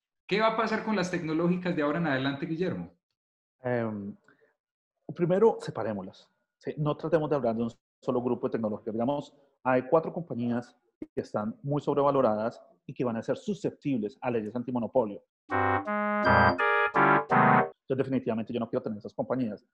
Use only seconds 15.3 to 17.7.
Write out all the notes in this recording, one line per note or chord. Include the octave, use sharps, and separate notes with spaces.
G2 C4 F#4
G#3
F2 A#2 G3 G#3 G6
G#4 A#4 D5 G#5
D3 G3 C#4 E4 F4 G4
C3 D#3 F#3 G#3 A3 B3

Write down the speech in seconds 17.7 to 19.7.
Entonces, definitivamente yo no quiero tener esas compañías.